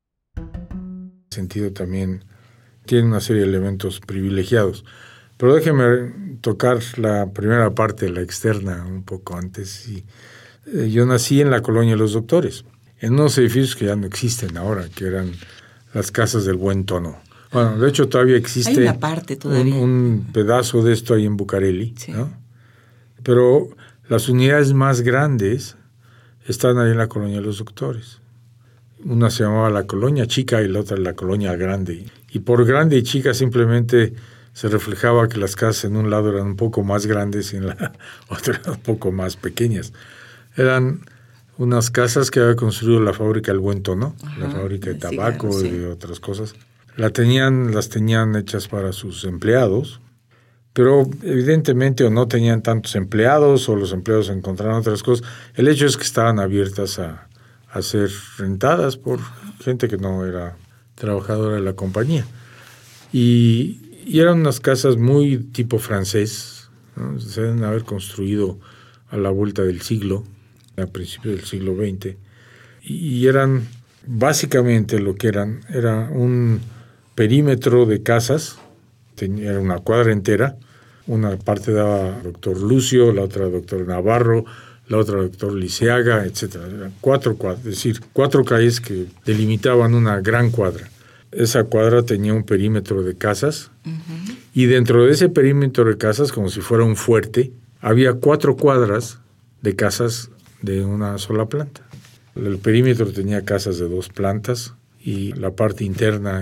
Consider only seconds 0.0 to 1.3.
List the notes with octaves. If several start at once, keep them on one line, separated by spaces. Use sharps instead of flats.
E3
F3
F#3